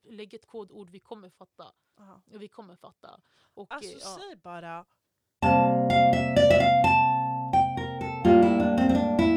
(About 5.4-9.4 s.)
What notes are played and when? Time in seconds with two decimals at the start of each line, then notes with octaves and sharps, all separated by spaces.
5.42 C3 G3 A#3 A5
5.90 F5
6.13 E5
6.36 D5
6.50 E5
6.60 F5
6.84 A5
7.53 G5
7.77 A#4
8.01 A4
8.25 A2 G3 A#3 F4
8.42 E4
8.60 D4
8.78 C4
8.89 C4
8.95 D4
9.19 E4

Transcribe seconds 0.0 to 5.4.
Lägg ett kodord, vi kommer fatta. Ja. Vi kommer fatta. Och, Alltså eh, säg bara